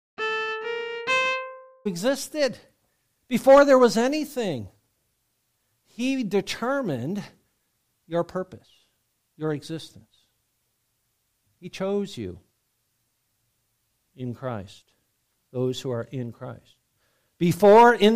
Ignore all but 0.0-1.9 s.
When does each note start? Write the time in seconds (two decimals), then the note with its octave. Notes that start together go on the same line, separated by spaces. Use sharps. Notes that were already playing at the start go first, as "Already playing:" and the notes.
0.19 A4
0.63 A#4
1.08 C5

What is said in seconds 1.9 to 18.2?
existed, before there was anything. He determined your purpose, your existence. He chose you in Christ, those who are in Christ. Before, in